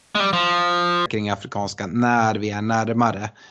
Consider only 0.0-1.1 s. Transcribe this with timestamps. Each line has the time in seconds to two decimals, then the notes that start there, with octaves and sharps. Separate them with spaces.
0.15 G#3
0.20 G3
0.33 F3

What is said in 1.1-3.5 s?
kring afrikanska när vi är närmare.